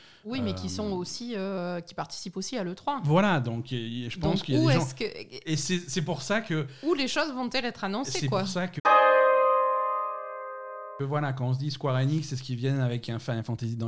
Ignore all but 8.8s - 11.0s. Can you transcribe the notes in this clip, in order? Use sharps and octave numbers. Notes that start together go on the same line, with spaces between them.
G#4 C5 D5 D#5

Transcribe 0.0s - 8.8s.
Oui, mais qui Euh, sont aussi, euh, qui participent aussi à l'E3. Voilà, donc et- et je pense qu'il y a où des gens... que, Et c'est pour ça que où les choses vont-elles être annoncées, C'est pour ça que